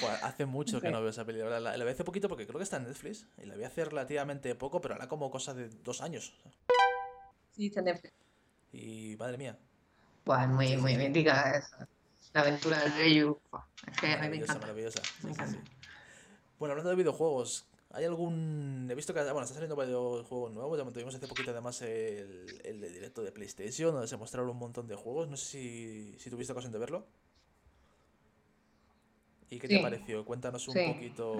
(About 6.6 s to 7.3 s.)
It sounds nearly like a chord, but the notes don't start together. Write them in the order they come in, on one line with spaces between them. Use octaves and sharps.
B4 B5 G5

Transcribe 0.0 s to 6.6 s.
hace mucho que no veo esa película. La, la, vi hace poquito porque creo que está en Netflix. Y la vi hace relativamente poco, pero ahora como cosa de dos años.